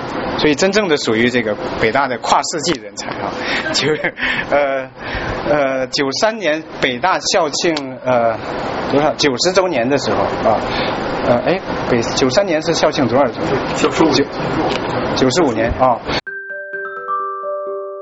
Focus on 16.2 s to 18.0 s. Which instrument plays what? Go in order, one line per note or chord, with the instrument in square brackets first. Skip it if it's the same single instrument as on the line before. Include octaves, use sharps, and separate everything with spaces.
[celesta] G4 G6
D5 G6
G4 G6
E6
B4 E6
D6
G4
D5
G4